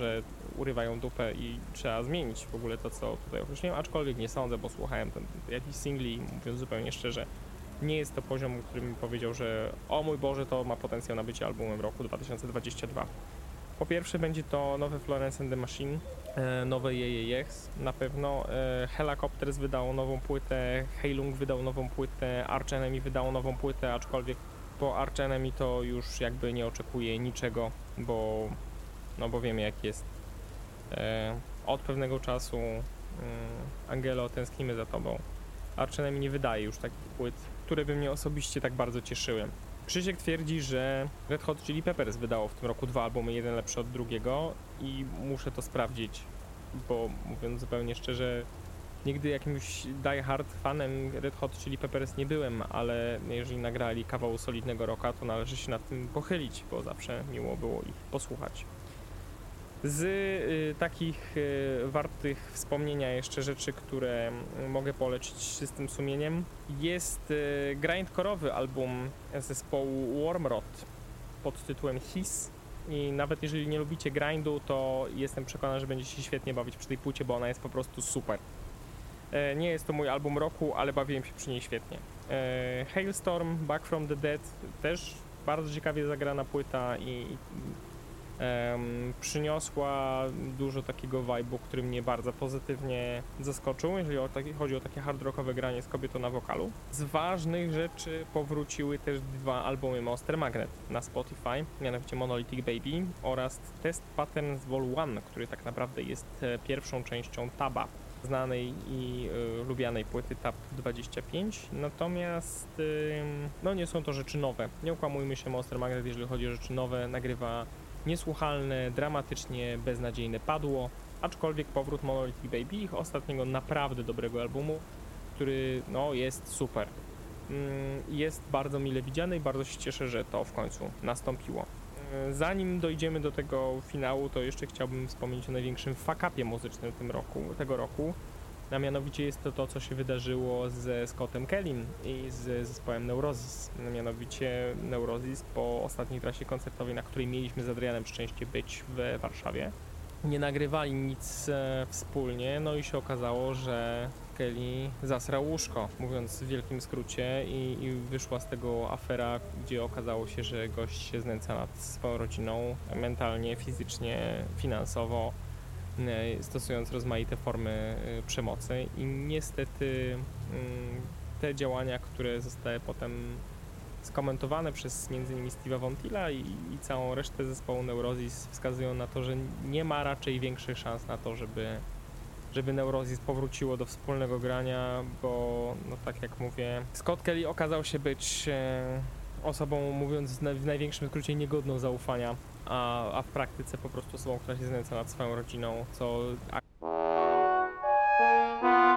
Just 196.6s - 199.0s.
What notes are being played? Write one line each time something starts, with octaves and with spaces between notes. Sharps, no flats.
E2
F#4
D5 G#5
A#3
B3 F4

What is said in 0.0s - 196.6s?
że urywają dupę i trzeba zmienić w ogóle to, co tutaj określiłem, aczkolwiek nie sądzę, bo słuchałem ten, jakichś singli mówiąc zupełnie szczerze, nie jest to poziom, który mi powiedział, że o mój Boże, to ma potencjał na bycie albumem roku 2022. Po pierwsze będzie to nowe Florence and the Machine, e, nowe Jejejex na pewno. E, Helicopters wydało nową płytę, Heilung wydał nową płytę, Arch Enemy wydało nową płytę, aczkolwiek po Arch Enemy to już jakby nie oczekuję niczego, bo no bo wiemy jak jest. E, od pewnego czasu mm, Angelo tęsknimy za tobą. Arch Enemy nie wydaje już takich płyt, które by mnie osobiście tak bardzo cieszyły. Krzysiek twierdzi, że Red Hot Chili Peppers wydało w tym roku dwa albumy, jeden lepszy od drugiego i muszę to sprawdzić, bo mówiąc zupełnie szczerze, nigdy jakimś die hard fanem Red Hot Chili Peppers nie byłem, ale jeżeli nagrali kawał solidnego rocka, to należy się nad tym pochylić, bo zawsze miło było ich posłuchać. Z y, takich y, wartych wspomnienia jeszcze rzeczy, które mogę polecić z tym sumieniem, jest y, grindcore'owy album zespołu Wormrot pod tytułem His. I nawet jeżeli nie lubicie grindu, to jestem przekonany, że będziecie się świetnie bawić przy tej płycie, bo ona jest po prostu super. E, Nie jest to mój album roku, ale bawiłem się przy niej świetnie. E, Hailstorm, Back from the Dead, też bardzo ciekawie zagrana płyta i, przyniosła dużo takiego vibe'u, który mnie bardzo pozytywnie zaskoczył, jeżeli o taki, chodzi o takie hard rockowe granie z kobietą na wokalu. Z ważnych rzeczy powróciły też dwa albumy Monster Magnet na Spotify, mianowicie Monolithic Baby oraz Test Patterns Vol 1, który tak naprawdę jest e, pierwszą częścią Taba, znanej i y, lubianej płyty Tab 25. Natomiast y, no nie są to rzeczy nowe. Nie okłamujmy się, Monster Magnet, jeżeli chodzi o rzeczy nowe, nagrywa niesłuchalne, dramatycznie beznadziejne padło, aczkolwiek powrót Monolithic Baby, ich ostatniego naprawdę dobrego albumu, który no jest super. Mm, Jest bardzo mile widziany i bardzo się cieszę, że to w końcu nastąpiło. E, Zanim dojdziemy do tego finału, to jeszcze chciałbym wspomnieć o największym fakapie muzycznym tym roku, tego roku. A mianowicie jest to to, co się wydarzyło ze Scottem Kellym i z zespołem Neurosis. Mianowicie Neurosis po ostatniej trasie koncertowej, na której mieliśmy z Adrianem szczęście być w Warszawie, nie nagrywali nic e, wspólnie, no i się okazało, że Kelly zasrał łóżko, mówiąc w wielkim skrócie i, i wyszła z tego afera, gdzie okazało się, że gość się znęca nad swoją rodziną mentalnie, fizycznie, finansowo, stosując rozmaite formy e, przemocy i niestety mm, te działania, które zostały potem skomentowane przez m.in. Steve'a Vontila i, i całą resztę zespołu Neurosis wskazują na to, że nie ma raczej większych szans na to, żeby, żeby Neurosis powróciło do wspólnego grania, bo no tak jak mówię, Scott Kelly okazał się być e, osobą, mówiąc w największym skrócie, niegodną zaufania, a, a w praktyce po prostu osobą, która się znęca nad swoją rodziną, co